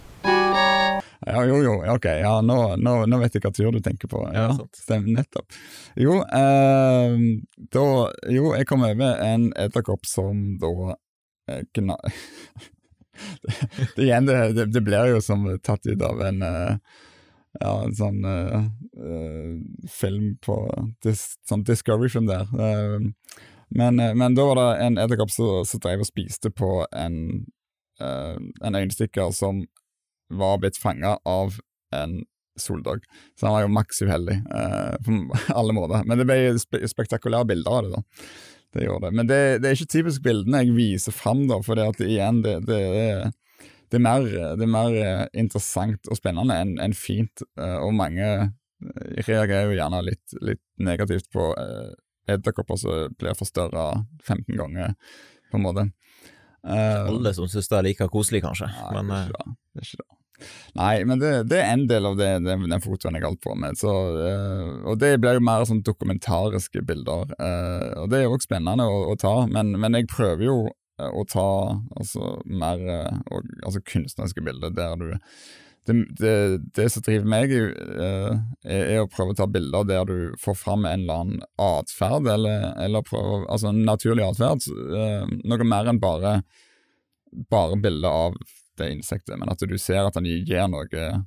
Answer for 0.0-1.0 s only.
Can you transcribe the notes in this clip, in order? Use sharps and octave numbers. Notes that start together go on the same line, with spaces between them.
G3 F#4 G4 G#5
C#5 A#5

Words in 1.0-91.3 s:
Ja, jo, jo, ok, ja, nå, nå, nå, vet jeg hva tur du tenker på. Ja, ja nettopp. Jo, uh, da Jo, jeg kom over en edderkopp som da uh, gna... det, det, igjen, det, det, blir jo som tatt ut av en uh, ja, en sånn uh, uh, film på dis, sånn Discovery-film der. Uh, men, men, da var det en edderkopp som, som drev og spiste på en, en øyenstikker som var blitt fanga av en soldag. Så han var jo maks uheldig på alle måter. Men det ble spe spektakulære bilder av det, da. Det gjorde det. Men det, det er ikke typisk bildene jeg viser fram, da, for det at igjen, det, det er det er mer, det er mer eh, interessant og spennende enn en fint, eh, og mange eh, reagerer jo gjerne litt, litt negativt på edderkopper som blir forstørra 15 ganger, på en måte. Alle som syns det er like koselig, kanskje. Nei, men, det er ikke det. det, er ikke det. Nei, men det, det, er en del av det, den, den fotoen jeg holdt på med. Så, og det blir jo mer sånn dokumentariske bilder. Og det er jo også spennende å, å ta, men, men, jeg prøver jo å ta altså, mer eh, og, altså, kunstneriske bilder der du det, det, det, som driver meg, uh, er, er, å prøve å ta bilder der du får fram en eller annen atferd, eller, eller prøve, altså en naturlig atferd. Noe mer enn bare, bare bilder av det insektet, men at du ser at den gir noe